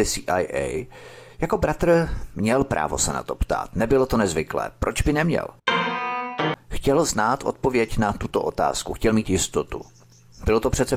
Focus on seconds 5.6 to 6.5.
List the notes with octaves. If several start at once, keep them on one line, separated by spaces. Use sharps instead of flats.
F3 A#3 B3 A#4 C5
B3
D3 D#3 F3 F#3 B3